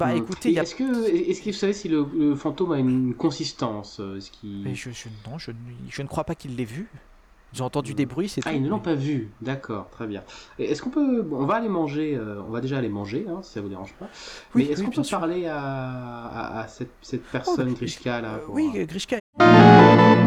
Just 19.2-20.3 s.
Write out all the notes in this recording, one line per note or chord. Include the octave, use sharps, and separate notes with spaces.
A#2 F3 A3 D4 D#4 F4
A4
F#4 G#4
A4 B4
A4 B4